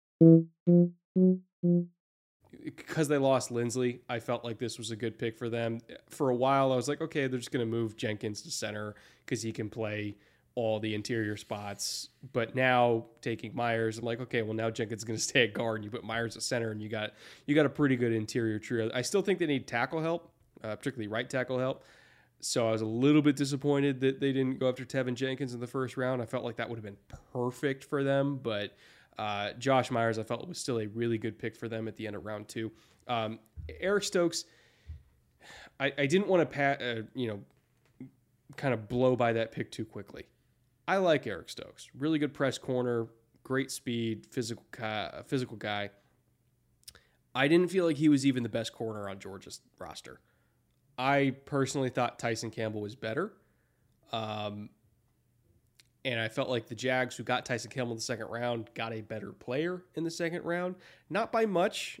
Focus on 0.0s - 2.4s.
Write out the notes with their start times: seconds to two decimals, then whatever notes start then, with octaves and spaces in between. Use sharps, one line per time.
0.21 E3
0.68 F3
1.16 F#3
1.63 F3